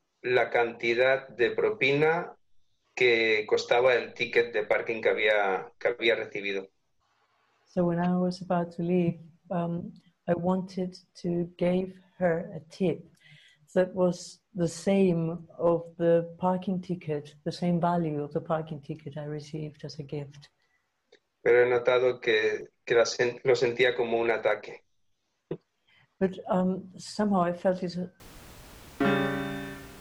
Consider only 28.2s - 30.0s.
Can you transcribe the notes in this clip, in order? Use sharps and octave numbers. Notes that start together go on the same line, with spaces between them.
C#3 G3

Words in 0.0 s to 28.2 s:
la cantidad de propina que costaba el ticket de parking que había, que había recibido. So when I was about to leave, um, I wanted to give her a tip that was the same of the parking ticket, the same value of the parking ticket I received as a gift. Pero he notado que, que la sen- lo sentía como un ataque. But um, somehow I felt it,